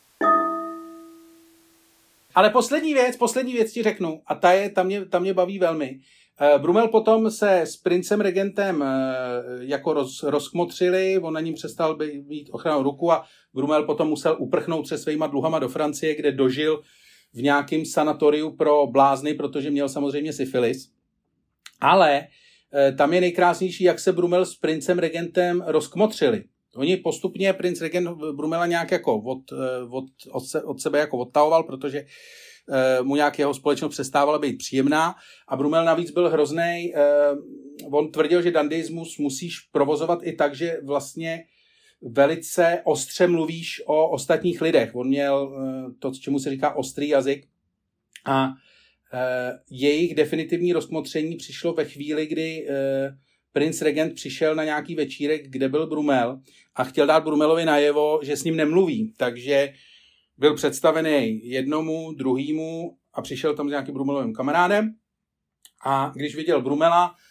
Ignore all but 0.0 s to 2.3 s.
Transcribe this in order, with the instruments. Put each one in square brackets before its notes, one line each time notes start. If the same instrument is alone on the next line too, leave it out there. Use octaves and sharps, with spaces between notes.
[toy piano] E4 E5 D#6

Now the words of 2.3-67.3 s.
Ale poslední věc, poslední věc ti řeknu, a ta, je, ta, mě, ta mě baví velmi. Eh, Brumel potom se s princem regentem jako roz, rozkmotřili, on na ním přestal být ochranou ruku a Brumel potom musel uprchnout se svýma dluhama do Francie, kde dožil v nějakém sanatoriu pro blázny, protože měl samozřejmě syfilis. Ale e, tam je nejkrásnější, jak se Brumel s princem regentem rozkmotřili. Oni postupně princ regent Brumela nějak jako od, e, od, od, se, od sebe jako odtahoval, protože e, mu nějak jeho společnost přestávala být příjemná a Brumel navíc byl hrozný. On tvrdil, že dandyismus musíš provozovat i tak, že vlastně velice ostře mluvíš o ostatních lidech. On měl to, čemu se říká ostrý jazyk a Eh, jejich definitivní rozkmotření přišlo ve chvíli, kdy eh, princ regent přišel na nějaký večírek, kde byl Brumel a chtěl dát Brumelovi najevo, že s ním nemluví. Takže byl představený jednomu, druhému a přišel tam s nějakým Brumelovým kamarádem a když viděl Brumela,